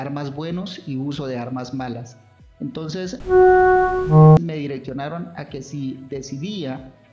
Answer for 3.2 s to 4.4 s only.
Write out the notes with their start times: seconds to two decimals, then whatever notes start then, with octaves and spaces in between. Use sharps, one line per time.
3.26 F#4
4.07 D#3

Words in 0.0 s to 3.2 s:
armas buenos y uso de armas malas. Entonces